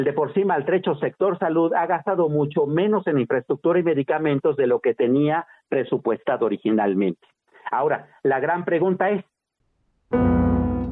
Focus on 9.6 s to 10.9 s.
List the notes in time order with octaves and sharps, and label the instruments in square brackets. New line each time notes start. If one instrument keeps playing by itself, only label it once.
[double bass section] B1 F2 G#2 [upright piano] B3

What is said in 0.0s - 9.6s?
de por sí maltrecho sector salud ha gastado mucho menos en infraestructura y medicamentos de lo que tenía presupuestado originalmente. Ahora, la gran pregunta es,